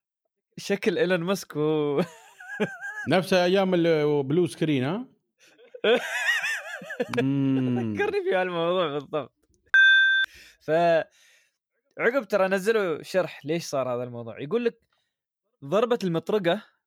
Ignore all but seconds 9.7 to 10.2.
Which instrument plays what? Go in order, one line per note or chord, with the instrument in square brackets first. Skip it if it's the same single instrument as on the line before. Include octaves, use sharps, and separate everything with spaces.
[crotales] G6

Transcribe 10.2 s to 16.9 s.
ف عقب ترى نزلوا شرح ليش صار هذا الموضوع. يقول لك ضربة المطرقة